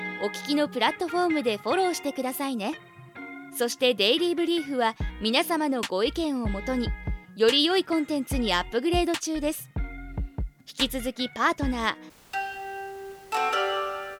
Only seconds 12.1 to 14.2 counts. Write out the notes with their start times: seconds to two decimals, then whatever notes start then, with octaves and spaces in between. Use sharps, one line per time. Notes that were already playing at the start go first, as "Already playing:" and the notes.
12.33 G4
13.32 C4 F#4 A4
13.52 G4 D5 E6 F6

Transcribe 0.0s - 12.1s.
お聞きのプラットフォームでフォローしてくださいね。そしてデイリーブリーフは皆様のご意見をもとにより良いコンテンツにアップグレード中です。引き続きパートナー